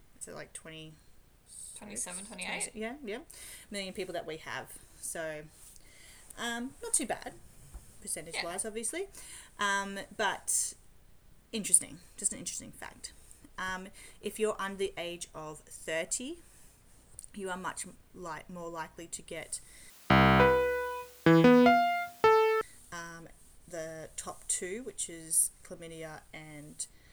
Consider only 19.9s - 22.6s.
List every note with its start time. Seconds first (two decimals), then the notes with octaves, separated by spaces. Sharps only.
20.10 C2
20.40 B4
21.26 E3
21.44 B3
21.66 F5
22.24 A4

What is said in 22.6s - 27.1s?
um, the top two, which is chlamydia and